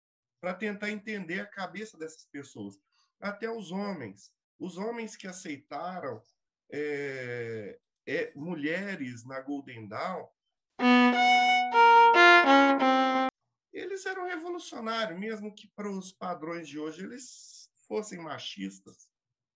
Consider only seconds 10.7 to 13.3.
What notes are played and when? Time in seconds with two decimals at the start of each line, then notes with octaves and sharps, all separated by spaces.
10.81 B3
11.15 F#5
11.74 A#4
12.15 F4
12.47 C#4
12.81 C4